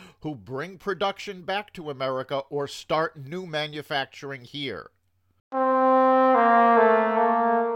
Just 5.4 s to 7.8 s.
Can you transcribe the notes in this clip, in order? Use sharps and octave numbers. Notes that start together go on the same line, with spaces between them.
C4
A#3
A3
A#3